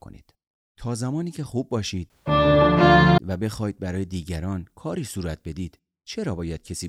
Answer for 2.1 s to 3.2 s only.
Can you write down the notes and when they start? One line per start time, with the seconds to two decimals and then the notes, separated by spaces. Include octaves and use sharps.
2.27 D2 D4
2.45 D3
2.61 F3
2.78 D2 F4
2.95 F3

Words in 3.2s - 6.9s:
و بخواید برای دیگران کاری صورت بدید چرا باید کسی